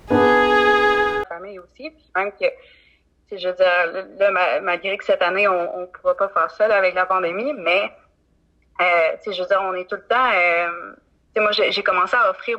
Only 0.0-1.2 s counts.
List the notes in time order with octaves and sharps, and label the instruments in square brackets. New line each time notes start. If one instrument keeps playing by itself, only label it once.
[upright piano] B3 D4 [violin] G#4